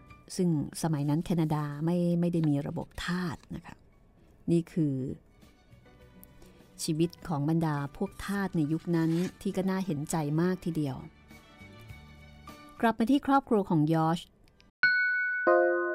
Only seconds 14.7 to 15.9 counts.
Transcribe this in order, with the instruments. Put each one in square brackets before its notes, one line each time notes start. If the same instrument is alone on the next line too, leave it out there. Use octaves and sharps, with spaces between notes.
[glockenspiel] F#6 [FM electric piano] C#7
[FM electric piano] F4 C5 D#5